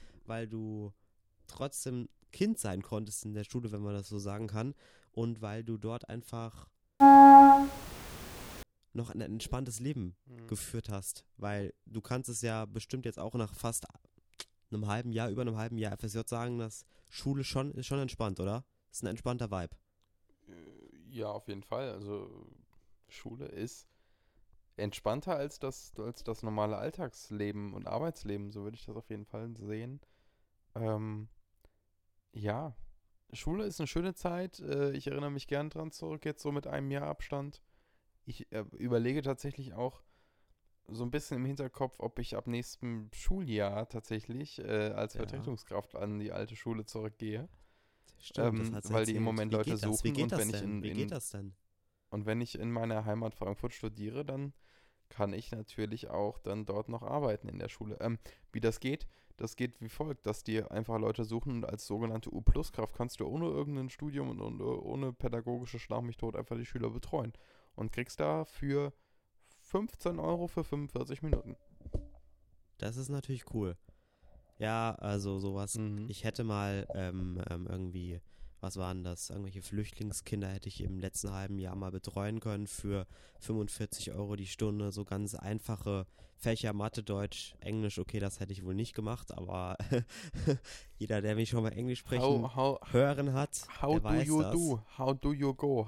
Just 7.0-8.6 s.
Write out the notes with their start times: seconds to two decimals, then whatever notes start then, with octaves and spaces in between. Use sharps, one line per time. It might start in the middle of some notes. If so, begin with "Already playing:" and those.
Already playing: C#4